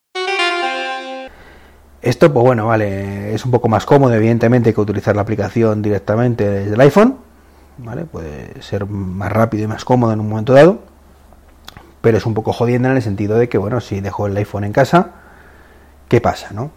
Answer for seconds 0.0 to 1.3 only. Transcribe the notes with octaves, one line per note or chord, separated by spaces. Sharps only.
F#4
G4
F4
F4
C4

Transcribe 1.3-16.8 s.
Esto, pues bueno, vale, es un poco más cómodo, evidentemente, que utilizar la aplicación directamente desde el iPhone, ¿vale? Puede ser más rápido y más cómodo en un momento dado, pero es un poco jodiendo en el sentido de que, bueno, si dejo el iPhone en casa, ¿qué pasa, no?